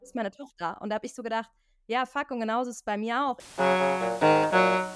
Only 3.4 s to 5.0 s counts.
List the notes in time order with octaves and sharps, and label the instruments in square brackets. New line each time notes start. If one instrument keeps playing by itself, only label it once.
[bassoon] C#3 [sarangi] F#3
[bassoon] C#3
A#2
[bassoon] G#2 [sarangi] D#3
[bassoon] A#2 [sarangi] F#3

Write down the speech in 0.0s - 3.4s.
bist meine Tochter. Und da habe ich so gedacht, ja, fuck, und genauso ist es bei mir auch.